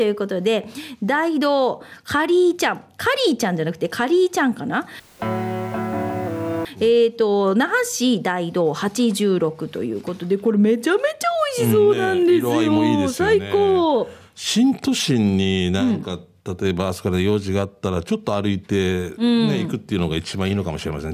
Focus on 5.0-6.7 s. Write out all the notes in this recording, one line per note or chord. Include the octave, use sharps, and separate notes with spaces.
A2 F#3
A2 F#3
G2
A2
E3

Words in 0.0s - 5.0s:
ということで、大道、カリーちゃん、カリーちゃんじゃなくてカリーちゃんかな？